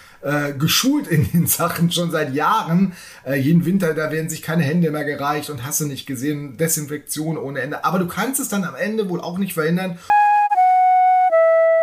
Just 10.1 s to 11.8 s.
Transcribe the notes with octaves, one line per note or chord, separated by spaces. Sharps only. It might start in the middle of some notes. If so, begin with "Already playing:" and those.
Already playing: G#5
G#5
F#5
E5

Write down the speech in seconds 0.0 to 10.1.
äh, geschult in den Sachen schon seit Jahren. Äh, jeden Winter, da werden sich keine Hände mehr gereicht und hast du nicht gesehen, Desinfektion ohne Ende. Aber du kannst es dann am Ende wohl auch nicht verhindern.